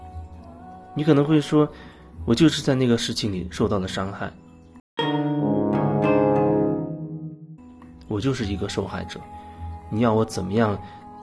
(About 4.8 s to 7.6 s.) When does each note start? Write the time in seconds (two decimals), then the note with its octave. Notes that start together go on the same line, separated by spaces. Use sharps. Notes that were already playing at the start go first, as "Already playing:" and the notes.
4.99 D3 D#3 A#4
5.41 C#2 G#2
5.73 D2 A2
6.02 D#3 D4 C5
6.35 E2 D#3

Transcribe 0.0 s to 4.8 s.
你可能会说，我就是在那个事情里受到了伤害，